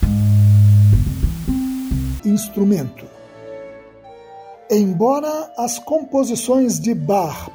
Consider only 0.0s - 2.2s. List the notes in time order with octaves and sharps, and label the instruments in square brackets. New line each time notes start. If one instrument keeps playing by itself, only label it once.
[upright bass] G#2
G1
F1
E3
C4
C2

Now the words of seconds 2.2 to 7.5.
instrumento. Embora as composições de Bach